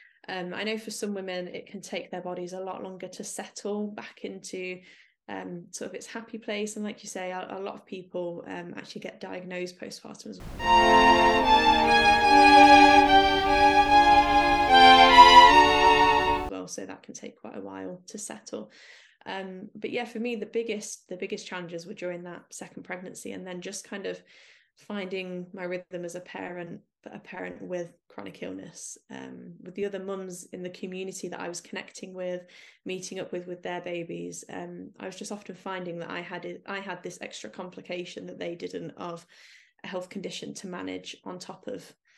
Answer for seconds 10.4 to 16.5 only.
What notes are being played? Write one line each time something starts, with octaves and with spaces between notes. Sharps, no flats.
A3 C4 F4 A4 A#5
A#3 D#4 G#4 A5
G#5
D4 G4 G#5
D4 G4 G5
G#5
D4 F4 G#4 G#5
G#5
C4 F4 A4 G5
B5
D4 F#4 A4 A#5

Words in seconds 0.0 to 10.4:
Um, I know for some women, it can take their bodies a lot longer to settle back into um, sort of its happy place. And like you say, a, a lot of people um, actually get diagnosed postpartum as